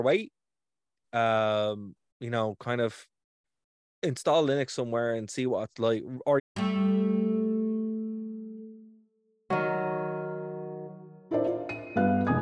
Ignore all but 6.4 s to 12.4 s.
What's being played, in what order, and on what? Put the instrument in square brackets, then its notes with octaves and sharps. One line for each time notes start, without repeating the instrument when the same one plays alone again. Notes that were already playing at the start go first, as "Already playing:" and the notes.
[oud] G3 A3
[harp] D#3 F#3
[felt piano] D4 E4 F4 A#4 C5 D5
F4
D#7
G2 A3 B3 F4 F5 F#6
F1 G#3 G#5 D#6 G#6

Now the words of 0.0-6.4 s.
wait, um, you know, kind of install Linux somewhere and see what like, or